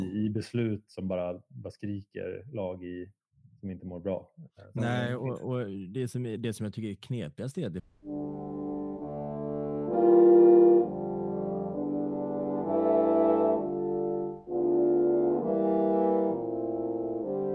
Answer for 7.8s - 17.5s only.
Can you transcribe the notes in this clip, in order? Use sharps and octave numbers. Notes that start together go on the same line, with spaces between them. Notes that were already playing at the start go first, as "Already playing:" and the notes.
D2 D3 G3 D4
D2 D3 A3
E3 G3 A#3 F4
F2 D3 G3
E2 D3 G3 D4
G2 E3 A3 E4 A4
D3 G3 D4 F4 A4
E2 D3 A3 D4 F4
E3 G3 A#3
A#2 A3 C4 E4 A4
D3 G3 C4 G4 C5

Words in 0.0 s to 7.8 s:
i, i, beslut som bara, bara skriker lag i som inte mår bra. Eh, Nej, och, och, det, som, det som jag tycker är knepigast är att det